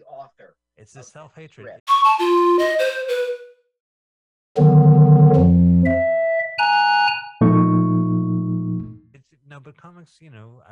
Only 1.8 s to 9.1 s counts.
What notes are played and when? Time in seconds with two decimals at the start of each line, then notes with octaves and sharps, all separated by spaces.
1.88 C#6
2.04 A5
2.19 F4
2.59 D#5
2.79 C5
3.08 B4
4.57 D3 D#3 F#3 B3
5.36 F2 F3
5.86 E5
6.59 G#5 A#5 F#6
7.41 A#2 F3 A3 D#4 C#6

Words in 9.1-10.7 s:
It's no, but comics, you know, I